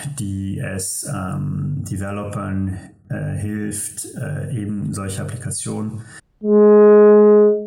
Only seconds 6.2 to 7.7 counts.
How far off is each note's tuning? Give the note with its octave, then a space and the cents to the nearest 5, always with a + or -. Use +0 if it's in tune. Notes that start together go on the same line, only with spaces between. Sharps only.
G#3 +15